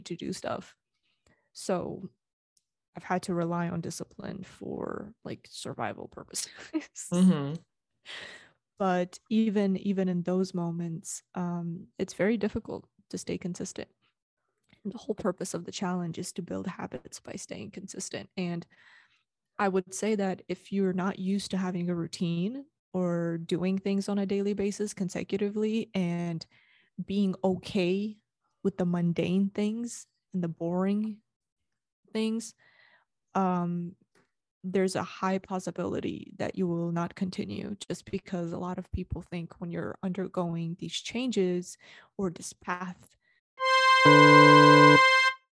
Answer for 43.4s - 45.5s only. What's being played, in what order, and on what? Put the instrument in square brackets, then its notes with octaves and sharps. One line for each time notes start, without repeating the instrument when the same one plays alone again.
[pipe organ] C5 C6
[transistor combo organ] D3 B4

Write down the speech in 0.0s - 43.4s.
to do stuff. So I've had to rely on discipline for like survival purposes. mm-hmm. But even even in those moments, um, it's very difficult to stay consistent. The whole purpose of the challenge is to build habits by staying consistent. And I would say that if you're not used to having a routine or doing things on a daily basis consecutively and being okay with the mundane things and the boring things, um, there's a high possibility that you will not continue just because a lot of people think when you're undergoing these changes or this path